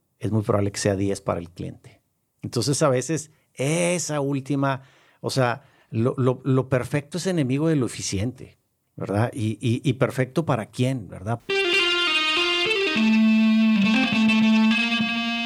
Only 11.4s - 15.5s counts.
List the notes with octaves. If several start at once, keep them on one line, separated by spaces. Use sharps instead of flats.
G4
F4
G4
F4
D#4
F4
A4
G4
D#4
A3
G3
A3
C4
A#3
A3
A3
A3
A#3
A#3